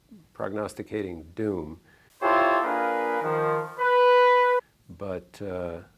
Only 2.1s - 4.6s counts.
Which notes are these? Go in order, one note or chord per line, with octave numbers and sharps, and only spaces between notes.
E4 F4 G4 A4 C5 C#5
A#3 D4 F4 G#4 A#4 B4
D#3 F3
B4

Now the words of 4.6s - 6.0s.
but uh,